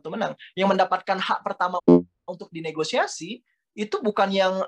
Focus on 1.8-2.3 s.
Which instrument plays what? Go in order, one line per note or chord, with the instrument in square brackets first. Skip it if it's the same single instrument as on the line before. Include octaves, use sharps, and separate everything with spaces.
[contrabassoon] F2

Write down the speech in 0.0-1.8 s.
tentu menang. Yang mendapatkan hak pertama